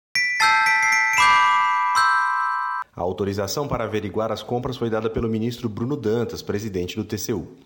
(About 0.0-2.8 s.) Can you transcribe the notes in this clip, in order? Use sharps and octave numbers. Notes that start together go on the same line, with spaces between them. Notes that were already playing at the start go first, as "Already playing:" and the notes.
B6 D7
A5 E6 G6 A6 C7
B6 D7
C7
B6 D7
D7
B5 D6 G6 C7 E7
C6 E6 G6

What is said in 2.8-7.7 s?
A autorização para averiguar as compras foi dada pelo ministro Bruno Dantas, presidente do TCU.